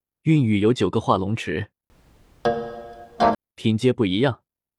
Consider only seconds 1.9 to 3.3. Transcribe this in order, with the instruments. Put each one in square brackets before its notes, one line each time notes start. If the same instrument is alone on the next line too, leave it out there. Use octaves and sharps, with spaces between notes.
[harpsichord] A#2
[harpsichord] G#2 G3 F4 [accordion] F#3 A3 A#3